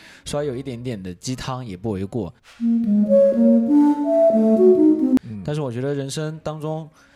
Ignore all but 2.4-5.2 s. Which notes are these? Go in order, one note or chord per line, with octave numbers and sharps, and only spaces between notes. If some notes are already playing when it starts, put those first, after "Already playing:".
A#3
G#3
C#5
A#3
D4
E5
A3
F#4
D#4
C4